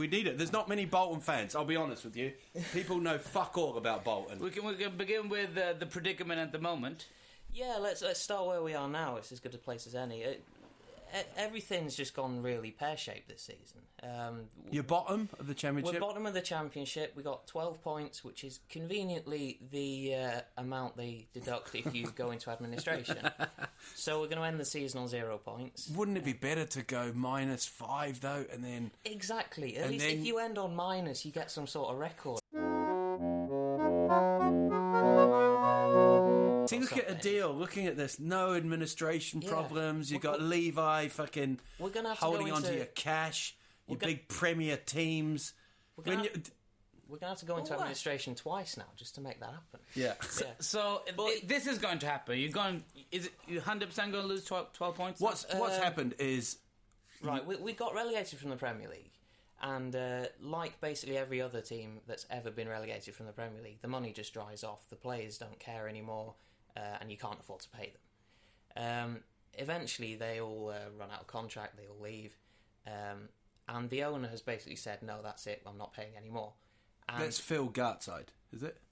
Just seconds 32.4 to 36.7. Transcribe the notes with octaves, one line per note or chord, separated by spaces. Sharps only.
F2 D#4
F#3
F2
C#3
F2 D#4
F#3 F4
F2 F#4
F#3 G#4
A#4
B2
C#5
B3
B4
B2 C#5
F#3
B2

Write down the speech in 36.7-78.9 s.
See, look at a deal. Looking at this, no administration Yeah. problems. You got Levy fucking We're gonna have to holding go onto your cash. Your We're gonna- big Premier teams. We're gonna, you, we're going to have to go into What? administration twice now just to make that happen. yeah. Yeah. So th- this is going to happen. You're going. Is it you 100 percent going to lose 12, 12 points? What's what's Uh, happened is Right, we, we got relegated from the Premier League, and uh, like basically every other team that's ever been relegated from the Premier League, the money just dries off. The players don't care anymore, uh, and you can't afford to pay them. Um, eventually, they all uh, run out of contract. They all leave, um, and the owner has basically said, "No, that's it. I'm not paying anymore." And that's Phil Gartside, is it?